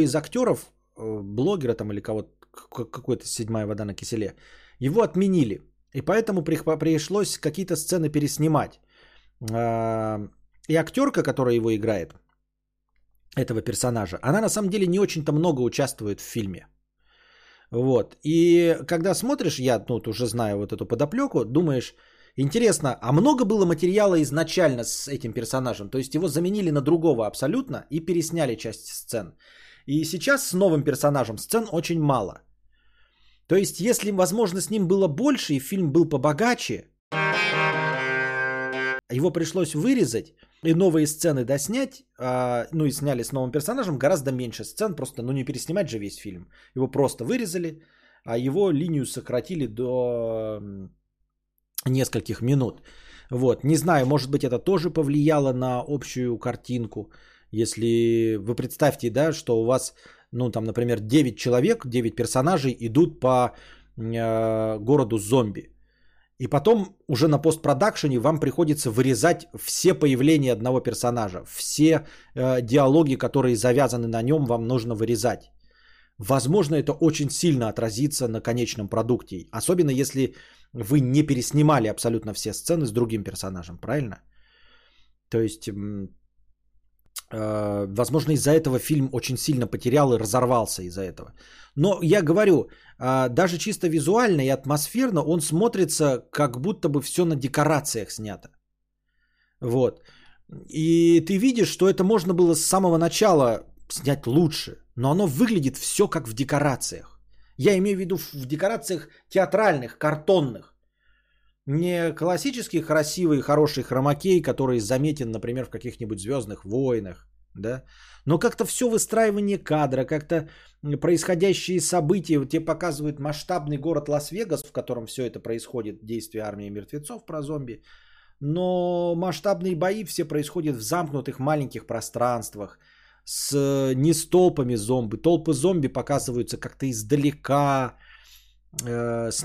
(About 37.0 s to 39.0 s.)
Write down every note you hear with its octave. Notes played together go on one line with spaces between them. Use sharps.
D#3 G3
F3 G#3
D#3 G3
C3 D#3
C3
C3